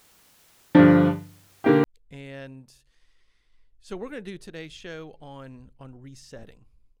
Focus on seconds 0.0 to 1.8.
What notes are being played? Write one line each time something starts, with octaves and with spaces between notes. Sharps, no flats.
G2 D3 F3 D4
D3 A#3 G4